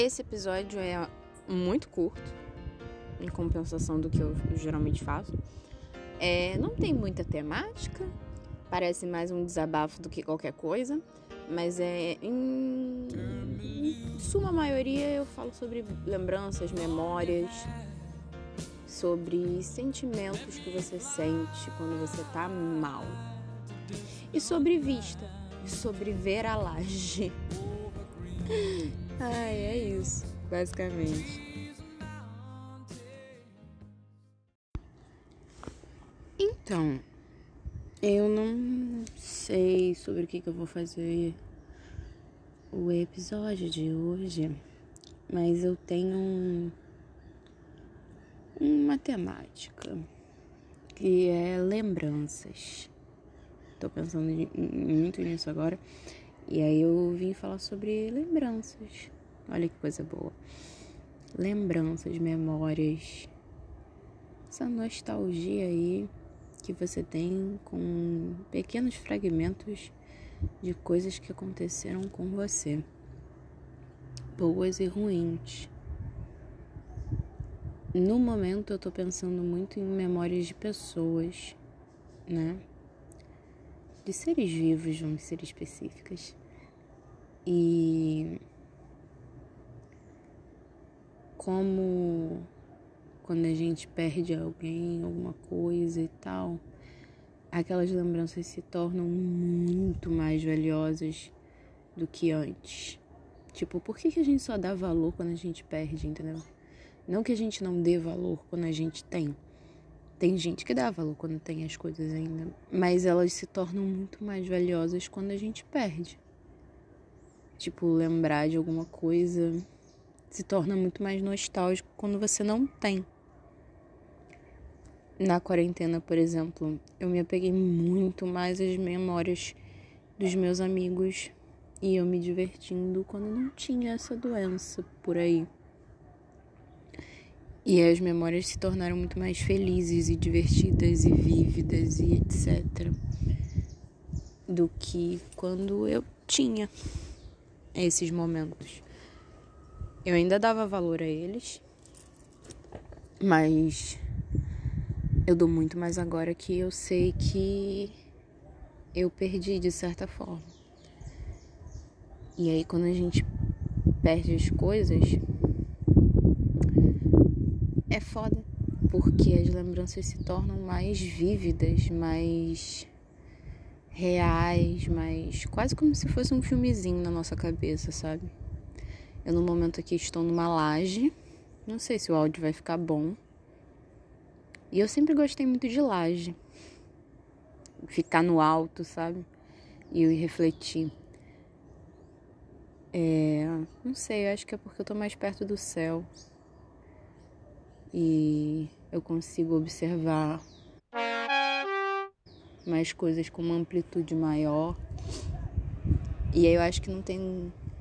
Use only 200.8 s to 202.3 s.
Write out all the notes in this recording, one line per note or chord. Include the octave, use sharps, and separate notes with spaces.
A#3 C#4
C#4 G5 G#5
G4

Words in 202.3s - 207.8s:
mais coisas com uma amplitude maior. E aí eu acho que não tem